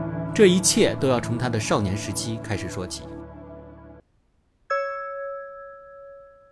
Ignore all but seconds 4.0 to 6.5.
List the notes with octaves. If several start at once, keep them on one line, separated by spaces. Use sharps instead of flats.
C#5 E6 G#6